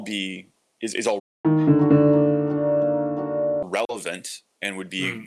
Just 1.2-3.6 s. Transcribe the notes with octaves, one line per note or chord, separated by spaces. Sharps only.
D#3 A#3
D3
D4 F#4 A#4
D3
A#3
D4 F#4 A#4
A#3
D4 F#4 A#4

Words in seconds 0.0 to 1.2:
be is, is all